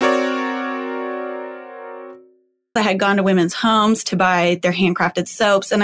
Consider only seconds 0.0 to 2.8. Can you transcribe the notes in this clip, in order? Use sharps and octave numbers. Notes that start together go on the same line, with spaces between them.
C4 F#4 A#4 C#5 D5